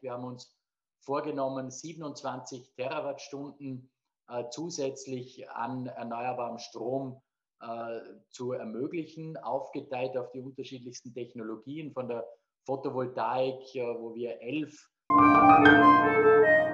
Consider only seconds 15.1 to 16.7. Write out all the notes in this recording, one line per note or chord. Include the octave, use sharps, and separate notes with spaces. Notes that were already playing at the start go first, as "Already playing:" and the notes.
Already playing: C6
G5 D6
D6
G5
D#6
A4
G6
C6
A4
A4
D#5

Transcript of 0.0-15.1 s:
Wir haben uns vorgenommen, 27 Terawattstunden zusätzlich an erneuerbarem Strom zu ermöglichen, aufgeteilt auf die unterschiedlichsten Technologien von der Photovoltaik, äh, wo wir 11